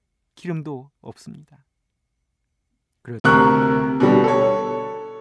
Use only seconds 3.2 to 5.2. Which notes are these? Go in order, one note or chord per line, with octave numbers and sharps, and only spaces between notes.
D2 C3 A#4 C#6 F#6
B2 D3 G3
A4 C#5